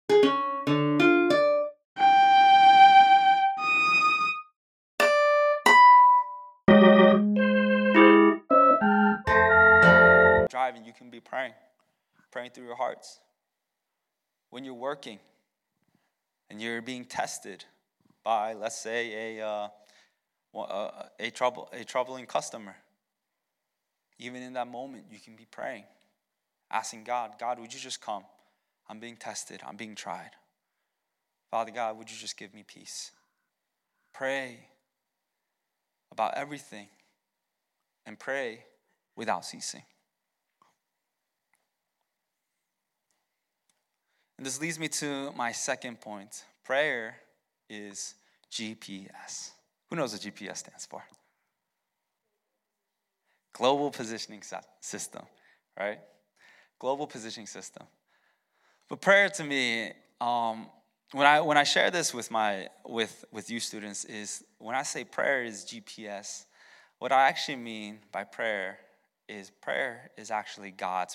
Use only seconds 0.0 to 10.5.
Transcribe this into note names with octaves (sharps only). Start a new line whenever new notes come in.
G#4
C#4
D3
F4
D5
G5
D#6
D5
B5
F#3 G#3 G4 D#5
C5
E4 G4 G#4
C#4 C5 D#5 E5
G#3 G5 A5 F6
F2 A3 C5 A5 A#6
F5
F3 G3 A3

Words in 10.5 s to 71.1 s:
driving, you can be praying, praying through your hearts. When you're working and you're being tested by, let's say, a, uh, a, a, trouble, a troubling customer, even in that moment, you can be praying, asking God, God, would you just come? I'm being tested, I'm being tried. Father God, would you just give me peace? Pray about everything and pray without ceasing. And this leads me to my second point. Prayer is GPS. Who knows what GPS stands for? Global Positioning System, right? Global Positioning System. But prayer to me, um, when I when I share this with my with with you students, is when I say prayer is GPS, what I actually mean by prayer is prayer is actually God's